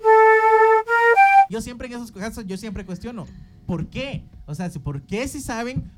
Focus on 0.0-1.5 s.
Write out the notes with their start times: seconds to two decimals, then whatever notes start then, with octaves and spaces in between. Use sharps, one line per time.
0.03 A4
0.87 A#4
1.15 G5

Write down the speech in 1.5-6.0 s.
Yo siempre en esos casos, yo siempre cuestiono, ¿por qué? O sea, ¿por qué si saben?